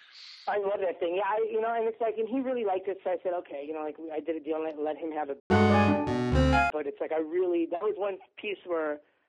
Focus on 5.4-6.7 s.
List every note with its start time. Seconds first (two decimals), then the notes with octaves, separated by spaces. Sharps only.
5.50 G2 G#3 F#4 A4 F#5
5.70 D5 G#5
5.88 D4
6.07 B2
6.31 D2 C4
6.53 F5 G#5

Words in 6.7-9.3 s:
But it's like I really that was one piece where,